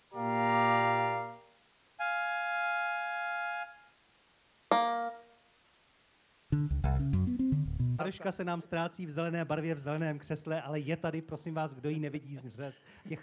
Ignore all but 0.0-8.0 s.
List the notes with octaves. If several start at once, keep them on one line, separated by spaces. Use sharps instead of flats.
A#2 A#3 G4 D5 F5 A#5
F5 G#5
A#3
D3
C#2
C2
C#3
F#2
B3
C4
D3
D1
B2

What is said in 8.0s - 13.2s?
Maruška se nám ztrácí v zelené barvě, v zeleném křesle, ale je tady, prosím vás, kdo ji nevidí z řad těch